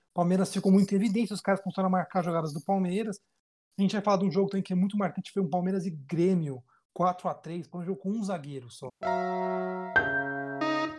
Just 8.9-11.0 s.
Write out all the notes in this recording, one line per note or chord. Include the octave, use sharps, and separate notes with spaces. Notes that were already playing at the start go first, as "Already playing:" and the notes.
F#3 E5 F5 A#5
C#3 G6
D#4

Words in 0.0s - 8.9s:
O Palmeiras ficou muito evidente, os caras começaram a marcar jogadas do Palmeiras. A gente vai falar de um jogo também que é muito marcante, foi um Palmeiras e Grêmio, 4 a 3 foi um jogo com um zagueiro só.